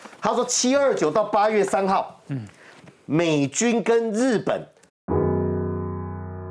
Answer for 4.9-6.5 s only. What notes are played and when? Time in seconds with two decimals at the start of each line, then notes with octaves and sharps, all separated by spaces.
5.08 F#2 D#3 B3 G#4